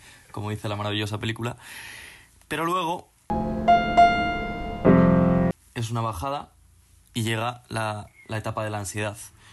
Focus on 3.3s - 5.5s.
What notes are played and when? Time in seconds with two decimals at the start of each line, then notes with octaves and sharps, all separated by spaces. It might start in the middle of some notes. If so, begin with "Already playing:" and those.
Already playing: D2 C3 F3 G#5
3.68 F5
3.97 F5
4.85 F2 C3 G3